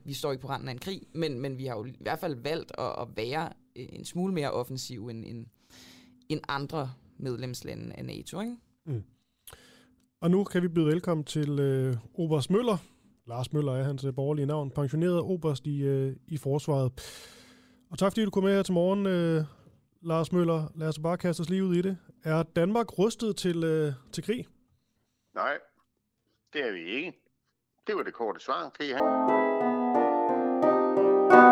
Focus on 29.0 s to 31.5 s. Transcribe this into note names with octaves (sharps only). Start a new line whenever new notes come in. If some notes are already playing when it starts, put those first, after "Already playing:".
Already playing: A3 C4 D#4
G#4 B4 E5
B3
D4 F4 A#4
C4
D#4 G4
G3
B3 D#4 F#4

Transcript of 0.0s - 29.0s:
vi står ikke på randen af en krig, men, men vi har jo i hvert fald valgt at, at være en smule mere offensiv end, end, end andre medlemslande af NATO. Ikke? Mm. Og nu kan vi byde velkommen til øh, Oberst Møller. Lars Møller er hans øh, borgerlige navn. Pensioneret Oberst i, øh, i forsvaret. Og tak fordi du kom med her til morgen, øh, Lars Møller. Lad os bare kaste os lige ud i det. Er Danmark rustet til, øh, til krig? Nej, det er vi ikke. Det var det korte svar. Kan I have